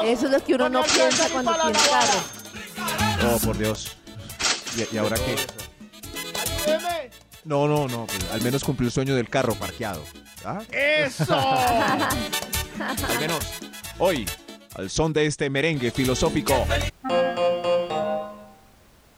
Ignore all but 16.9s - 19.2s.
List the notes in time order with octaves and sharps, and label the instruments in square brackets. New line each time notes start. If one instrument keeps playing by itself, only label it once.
[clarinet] C4
[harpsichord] F3 [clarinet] A#3
[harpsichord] F3
F3
[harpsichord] D#3 [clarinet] G#3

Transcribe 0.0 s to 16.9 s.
Eso es lo que uno no piensa cuando tiene carro. Oh, por Dios. ¿Y, y ahora qué? Ayúdeme. No, no, no. pues, al menos cumplió el sueño del carro parqueado. ¿Ah? ¡Eso! Al menos hoy, al son de este merengue filosófico,